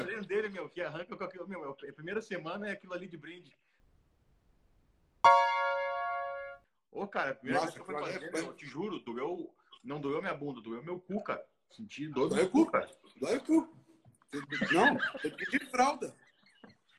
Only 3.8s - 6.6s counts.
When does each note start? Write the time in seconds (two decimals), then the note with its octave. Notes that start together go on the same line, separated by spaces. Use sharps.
5.24 C#5 F5 A#5 C#6